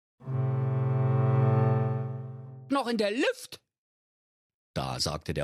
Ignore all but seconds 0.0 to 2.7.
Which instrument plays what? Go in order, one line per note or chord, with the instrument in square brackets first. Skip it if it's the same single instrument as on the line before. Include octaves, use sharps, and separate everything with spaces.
[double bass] A2 C3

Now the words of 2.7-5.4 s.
noch in der Luft. da sagte der